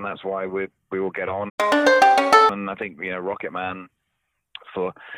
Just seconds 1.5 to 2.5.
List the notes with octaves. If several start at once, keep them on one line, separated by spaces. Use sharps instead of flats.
G#3
D4
C5
G4
C#4
A4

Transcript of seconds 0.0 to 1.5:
that's why we we will get on.